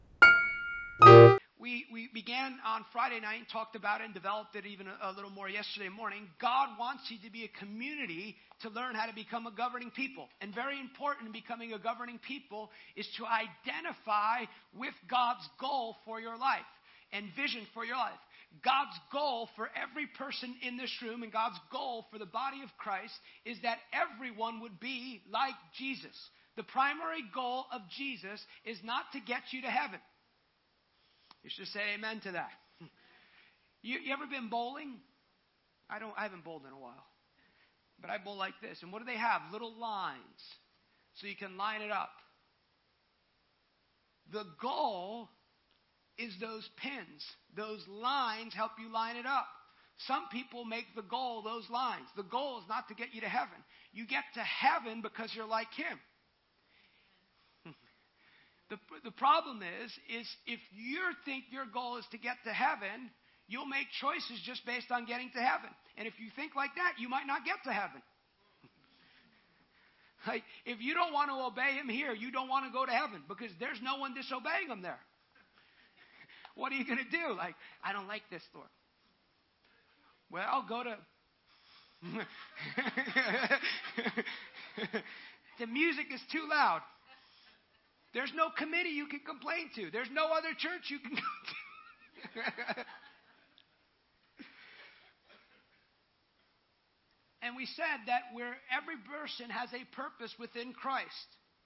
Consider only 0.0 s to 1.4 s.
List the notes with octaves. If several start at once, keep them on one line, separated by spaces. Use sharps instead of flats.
F6 C#7
A#2 G4 D#6